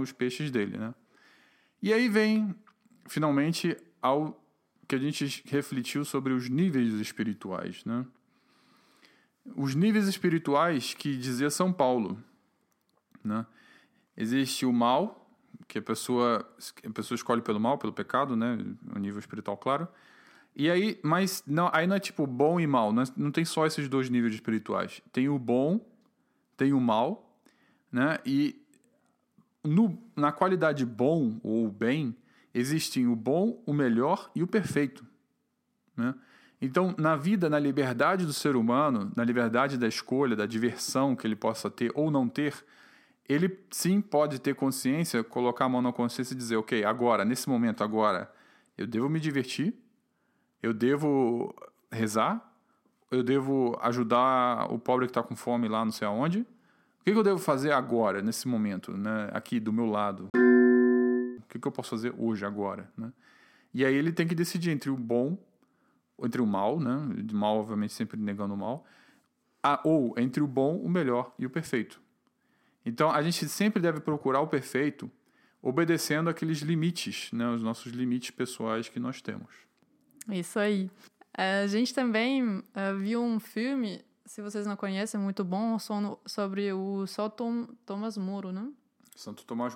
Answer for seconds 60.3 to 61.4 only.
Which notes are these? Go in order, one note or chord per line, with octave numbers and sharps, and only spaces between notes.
B3 F#4 A6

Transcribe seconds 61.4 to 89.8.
O que, que eu posso fazer hoje, agora? Né? E aí ele tem que decidir entre o bom, entre o mal, né? Mal, obviamente, sempre negando o mal, ou entre o bom, o melhor e o perfeito. Então a gente sempre deve procurar o perfeito obedecendo aqueles limites, né, os nossos limites pessoais que nós temos. Isso aí. É, a gente também uh, viu um filme, se vocês não conhecem, muito bom, sobre o São Thomas Moro, né? Santo Tomás